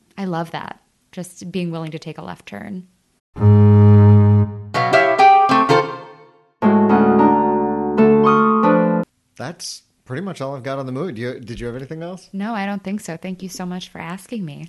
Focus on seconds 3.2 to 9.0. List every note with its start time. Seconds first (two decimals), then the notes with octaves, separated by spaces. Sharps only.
3.38 G#2
4.74 B2 F#3 B3 F5
4.93 E4 G4 C#5 E5 F5
5.18 G4 G#4 G5
5.49 A3 C4
5.69 D#3 F4 A4 C5
6.62 A2 G#3 F#4
6.89 D2 C#4 F#5 D#6
7.19 D4 A#5
7.97 D3 A3 A4
8.23 C6 C#6 D#6 F6
8.63 F3 D4 B4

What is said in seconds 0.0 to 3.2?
I love that. Just being willing to take a left turn.